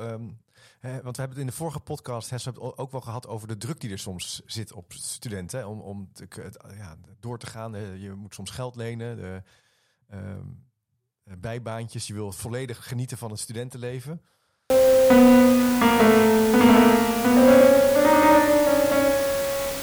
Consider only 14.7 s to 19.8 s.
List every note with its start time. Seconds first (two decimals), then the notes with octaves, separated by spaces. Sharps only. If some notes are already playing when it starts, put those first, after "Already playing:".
Already playing: C4
15.10 B3
15.81 A#3
16.00 A3
16.54 B3
16.61 A#3
16.69 A3
16.76 A#3
17.24 B3
17.37 C4
17.48 C#4
17.60 C#4
17.95 D4
18.05 D#4
18.13 D4
18.23 D#4
18.32 D4
18.66 C#4
18.91 C#4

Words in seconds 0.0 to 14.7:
Um, hè, want we hebben het in de vorige podcast het ook wel gehad over de druk die er soms zit op studenten. Hè, om om te, ja, door te gaan. Je moet soms geld lenen. De, um, bijbaantjes. Je wil volledig genieten van het studentenleven.